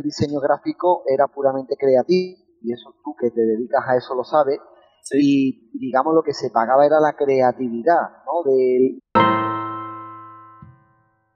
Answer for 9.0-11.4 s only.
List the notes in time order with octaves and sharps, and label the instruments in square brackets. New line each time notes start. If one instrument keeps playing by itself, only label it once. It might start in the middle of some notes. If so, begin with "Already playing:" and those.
[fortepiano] A2 C5 A#5 [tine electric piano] C6 E6